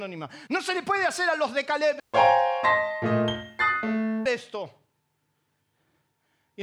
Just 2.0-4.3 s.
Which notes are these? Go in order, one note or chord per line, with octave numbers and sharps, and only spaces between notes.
C5 C#5 F5 G5 G#5 A#5
D#5 A5 C6 A#6 B6
A#2 A3 D#5
G7
D#6 F#6 A6 C7
A3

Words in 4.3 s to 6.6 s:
esto. Y